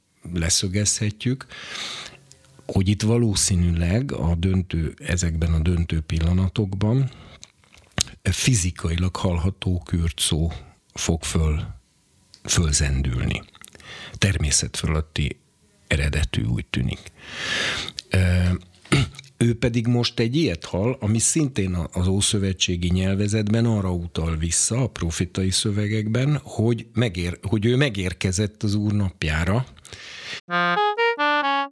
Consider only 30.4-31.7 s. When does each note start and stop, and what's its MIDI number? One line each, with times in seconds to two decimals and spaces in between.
30.51 30.76 53
30.76 30.90 68
30.98 31.10 70
31.19 31.42 62
31.43 31.62 61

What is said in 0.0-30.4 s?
leszögezhetjük, hogy itt valószínűleg a döntő, ezekben a döntő pillanatokban fizikailag hallható kürt szó fog föl, fölzendülni. Természet fölötti eredetű úgy tűnik. Ő pedig most egy ilyet hall, ami szintén az ószövetségi nyelvezetben arra utal vissza a profitai szövegekben, hogy, megér, hogy ő megérkezett az úr napjára,